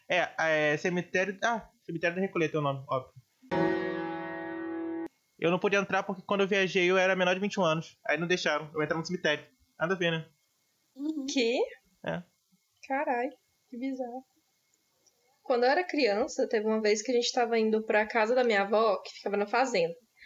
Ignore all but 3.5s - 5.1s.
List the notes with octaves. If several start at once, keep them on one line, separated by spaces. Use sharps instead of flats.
E3 F#3